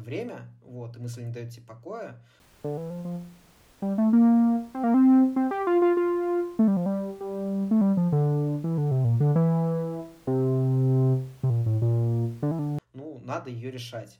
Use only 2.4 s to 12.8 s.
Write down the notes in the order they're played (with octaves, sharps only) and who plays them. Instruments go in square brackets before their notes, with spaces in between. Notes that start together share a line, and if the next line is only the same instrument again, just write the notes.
[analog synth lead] D3
E3
F3
F3
G3
A3
A#3
C4
A#3
C4
C4
G4
F4
F4
F4
A3
G3
F3
G3
G3
A3
G3
F3
D3
E3
D3
C3
A#2
D3
E3
C3
C3
A#2
A2
A#2
D3
E3
D3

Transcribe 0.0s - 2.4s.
время, вот, и мысль не дает тебе покоя,